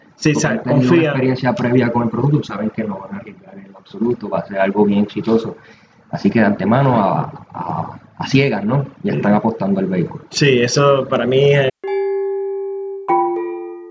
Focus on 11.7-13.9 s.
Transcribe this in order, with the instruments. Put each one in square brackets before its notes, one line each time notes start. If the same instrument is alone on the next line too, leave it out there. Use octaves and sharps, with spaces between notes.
[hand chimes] G4 G#5
[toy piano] F4 G5 B5
[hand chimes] A4